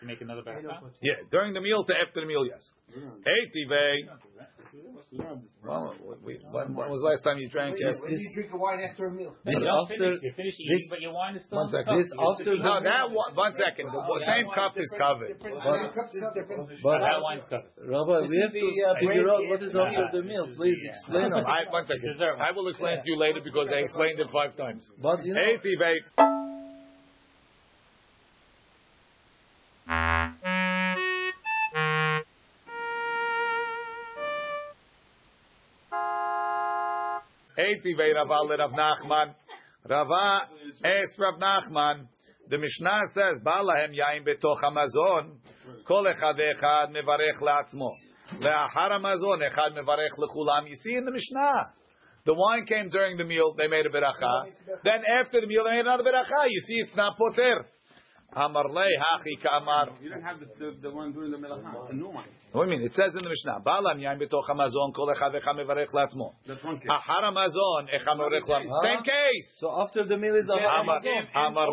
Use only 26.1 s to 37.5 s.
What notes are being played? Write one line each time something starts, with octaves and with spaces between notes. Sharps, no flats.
C#4 E5 A5
E2
F#3
F#4
A5
D#3
A#4
D5
F4 G#4 F6